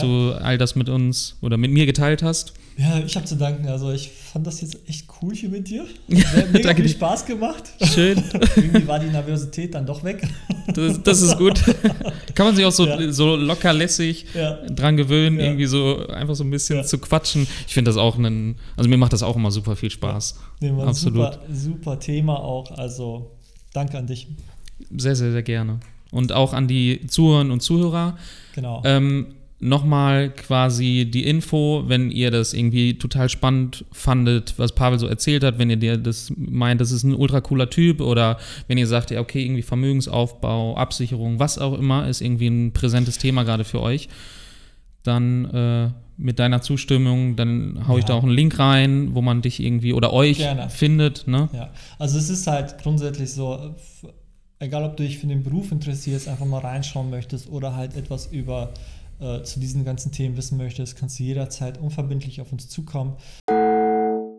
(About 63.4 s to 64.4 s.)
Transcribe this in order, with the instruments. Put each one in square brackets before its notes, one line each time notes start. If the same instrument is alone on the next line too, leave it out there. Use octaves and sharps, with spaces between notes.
[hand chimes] A3 E4 A4 F#5